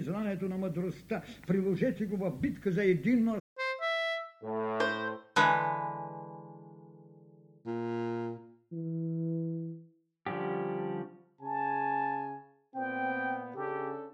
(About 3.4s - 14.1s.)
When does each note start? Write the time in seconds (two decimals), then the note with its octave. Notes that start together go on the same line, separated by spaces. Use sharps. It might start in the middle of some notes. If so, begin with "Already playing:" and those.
3.58 C5
3.81 E5
4.44 A2 A3
4.80 C5
5.36 D3 E3 G#3 B4
7.66 A#2
8.72 E3
10.26 D3 F3 G3 C#4 G4
11.41 C#3 G#5 A5
12.75 A#2 B3 C4 G5
13.55 C#3 C#4 D4 G4 A4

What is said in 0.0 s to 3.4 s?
знанието на мъдростта, приложете го в битка за единно